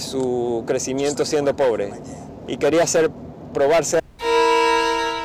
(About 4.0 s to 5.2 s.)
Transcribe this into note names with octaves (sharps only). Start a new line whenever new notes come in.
E4 A#4